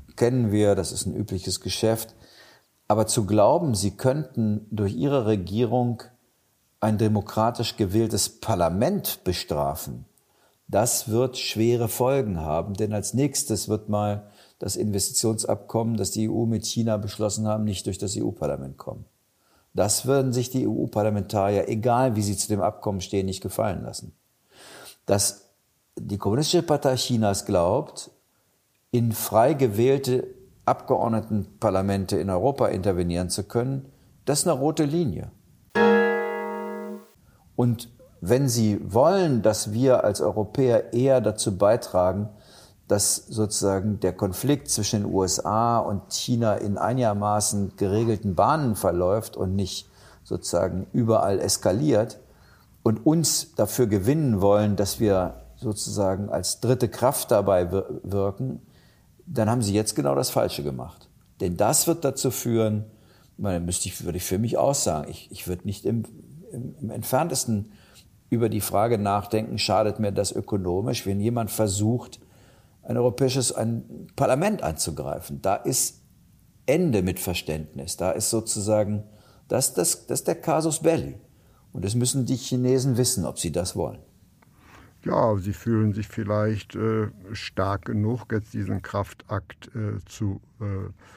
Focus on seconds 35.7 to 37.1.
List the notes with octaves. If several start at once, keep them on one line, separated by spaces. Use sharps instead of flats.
G#3 F#4 G#4 A#4 E5